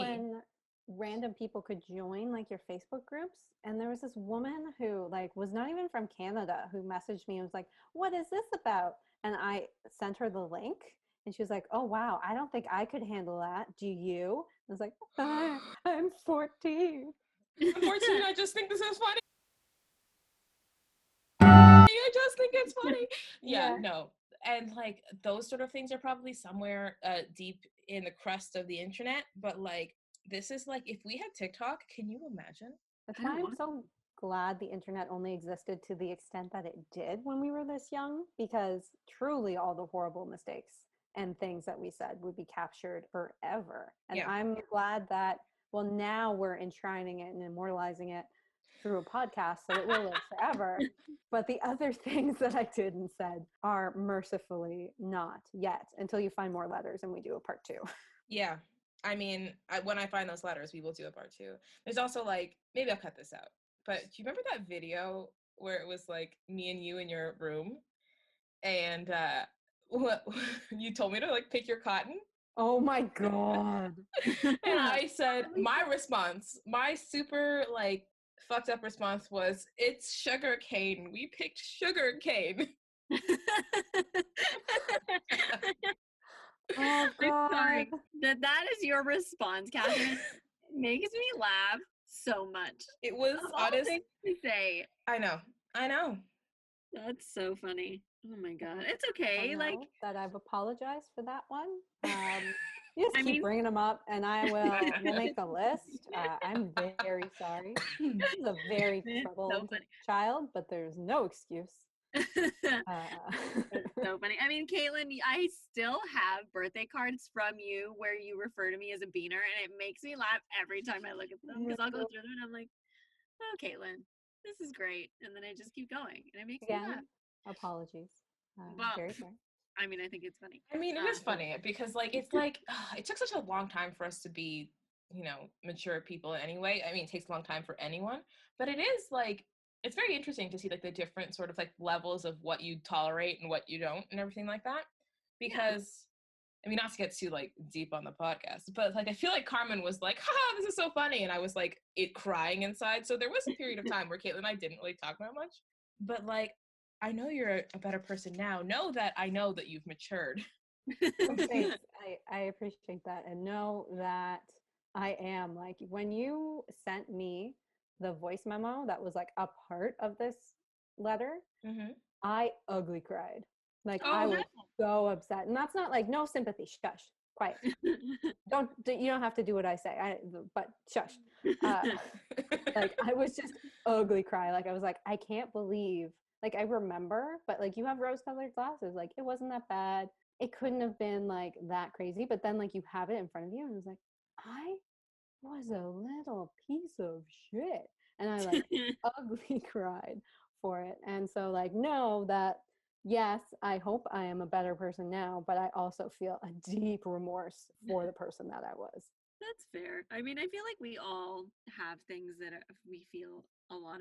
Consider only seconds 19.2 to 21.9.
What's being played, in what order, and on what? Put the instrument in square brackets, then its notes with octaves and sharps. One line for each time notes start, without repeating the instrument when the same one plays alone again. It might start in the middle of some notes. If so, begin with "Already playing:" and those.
[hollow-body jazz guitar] G2 [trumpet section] E5 F#5 A5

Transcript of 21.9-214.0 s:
I just think it's funny. Yeah, Yeah. no. And like those sort of things are probably somewhere uh, deep in the crust of the internet. But like, this is like, if we had TikTok, can you imagine? That's why I'm so glad the internet only existed to the extent that it did when we were this young, because truly all the horrible mistakes and things that we said would be captured forever. And Yeah. I'm glad that, well, now we're enshrining it and immortalizing it through a podcast so it will live forever. But the other things that I did and said are mercifully not yet until you find more letters and we do a part two. Yeah. I mean, I, when I find those letters, we will do a part two. There's also like, maybe I'll cut this out. But do you remember that video where it was like me and you in your room? And uh, what, you told me to like pick your cotton? Oh my God. and I said my response, my super like fucked up response was, "It's sugar cane. We picked sugar cane." Oh I'm sorry. God. that that is your response, Catherine. It makes me laugh so much. It was Of honest. to say. I know. I know. That's so funny. Oh my god. It's I okay. Like that I've apologized for that one. Um, you just I keep mean- bringing them up, and I will. We'll make a list. Uh, I'm very sorry. This is a very It's so troubled child, but there's no excuse. Uh, so funny. I mean, Caitlin, I still have birthday cards from you where you refer to me as a beaner, and it makes me laugh every time I look at them because I'll go through them and I'm like, oh, Caitlin, this is great. And then I just keep going and it makes me laugh. Apologies. Uh, Well, very fair. I mean, I think it's funny. I mean, it is Um, funny because like it's like it took such a long time for us to be, you know, mature people anyway. I mean, it takes a long time for anyone, but it is like it's very interesting to see like the different sort of like levels of what you tolerate and what you don't and everything like that. Because I mean, not to get too like deep on the podcast, but like I feel like Carmen was like, "Ha, this is so funny," and I was like, it crying inside. So there was a period of time where Caitlin and I didn't really talk that much, but like. I know you're a better person now. Know that I know that you've matured. Oh, thanks. I, I appreciate that. And know that I am like when you sent me the voice memo that was like a part of this letter, Mm-hmm. I ugly cried. Like Oh, I was no. so upset. And that's not like no sympathy. Shush. Quiet. Don't you don't have to do what I say. I but shush. Uh, like I was just ugly cry. Like I was like, I can't believe. Like I remember, but like you have rose-colored glasses. Like it wasn't that bad. It couldn't have been like that crazy. But then like you have it in front of you, and it was like, I was a little piece of shit, and I like ugly cried for it. And so like no, that yes, I hope I am a better person now, but I also feel a deep remorse for the person that I was. That's fair. I mean, I feel like we all have things that uh, we feel a lot